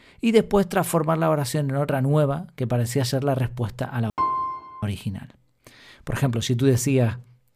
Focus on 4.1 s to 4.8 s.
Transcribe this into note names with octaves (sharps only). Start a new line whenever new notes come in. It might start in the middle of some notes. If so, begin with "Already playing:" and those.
C6